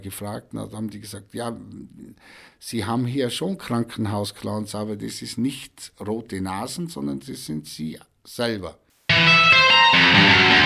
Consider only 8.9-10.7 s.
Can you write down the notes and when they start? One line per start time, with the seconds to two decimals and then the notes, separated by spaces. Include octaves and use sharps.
9.10 E3
9.27 E5
9.53 C5
9.70 A#5
9.94 F2
10.14 G2
10.29 F#2
10.50 D2